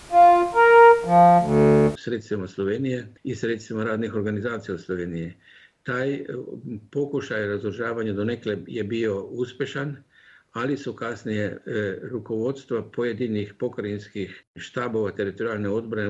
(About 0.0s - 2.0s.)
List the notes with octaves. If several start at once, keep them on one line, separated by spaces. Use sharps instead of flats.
F4
A#4
F3
D2